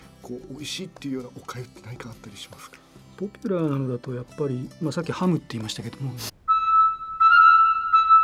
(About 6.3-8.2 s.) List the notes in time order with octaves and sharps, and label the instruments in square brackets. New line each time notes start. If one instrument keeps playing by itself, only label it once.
[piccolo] E6
E6
F6
E6
E6